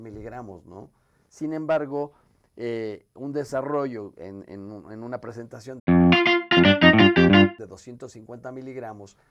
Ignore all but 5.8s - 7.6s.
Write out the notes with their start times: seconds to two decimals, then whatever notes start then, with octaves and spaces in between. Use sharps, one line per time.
5.88 F2
6.13 F4
6.27 F4
6.52 F4
6.57 F2
6.65 G2 D4
6.82 F2 D#4
6.93 A2
6.99 G2 F4
7.17 F2 G4
7.30 G2 F4